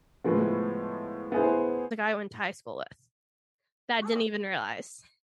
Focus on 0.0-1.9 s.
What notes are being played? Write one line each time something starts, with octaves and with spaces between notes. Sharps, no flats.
A2 F3 G#3 B3
B3 E4 G#4 C5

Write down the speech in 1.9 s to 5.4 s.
a guy I went to high school with. That I didn't Oh. even realize.